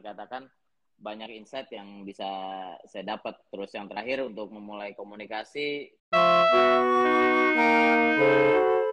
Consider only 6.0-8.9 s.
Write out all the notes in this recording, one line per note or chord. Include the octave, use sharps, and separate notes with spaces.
F3 E5 C6 C#6
B3 F#4 C#6
D#4
A#3 G5 A#5 F6
C#3 A4 C5 B5
F#4